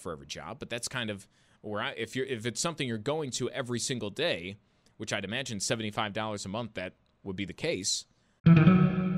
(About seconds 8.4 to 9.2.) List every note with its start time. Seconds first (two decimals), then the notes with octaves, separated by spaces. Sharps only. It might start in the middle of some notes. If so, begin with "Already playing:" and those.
8.46 E3
8.56 D#3
8.67 F#3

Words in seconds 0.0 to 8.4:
for every job. But that's kind of where I, if you're if it's something you're going to every single day, which I'd imagine seventy five dollars a month that would be the case.